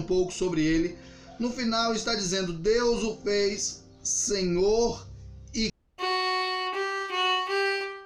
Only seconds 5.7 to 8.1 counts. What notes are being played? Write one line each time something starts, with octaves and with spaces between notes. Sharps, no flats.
F#4
G4
F#4
G4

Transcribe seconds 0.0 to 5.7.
pouco sobre ele. No final está dizendo: Deus o fez Senhor e